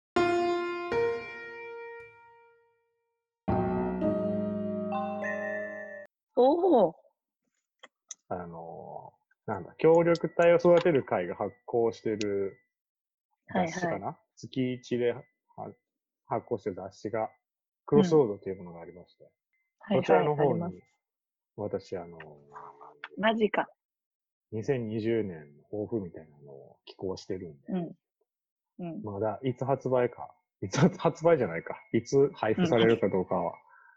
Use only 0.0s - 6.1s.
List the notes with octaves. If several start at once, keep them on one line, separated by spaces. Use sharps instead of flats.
F4
A#4
B1 F#3 F#4 G5
G#2 D#4
G5 C6
D5 A6 A#6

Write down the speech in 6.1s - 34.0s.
おお。あのーなんだ、協力隊を育てる会が発行してるはい雑誌かな、はい。月 1では 発行してる雑誌が、クロスロードというものがありまして、はいこちらのはい、あ方ります。に、私、あのーマジか。2020年の抱負みたいなのを寄稿してるんで、うん。うん。まだいつ発売か、いつ発売じゃないか、いつ配布されるかどうかは